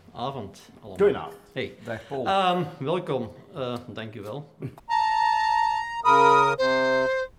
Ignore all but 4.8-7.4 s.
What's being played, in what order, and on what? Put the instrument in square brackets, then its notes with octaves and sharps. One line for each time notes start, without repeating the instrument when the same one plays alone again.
[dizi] A5 [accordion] A#5
[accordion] C#3 A#4 D#6 [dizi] B5
[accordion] C3 [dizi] C5